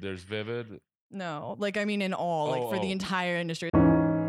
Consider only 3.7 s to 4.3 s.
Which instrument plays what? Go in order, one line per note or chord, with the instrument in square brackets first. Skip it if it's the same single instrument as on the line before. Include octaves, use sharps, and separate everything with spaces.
[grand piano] G#2 E3 C#4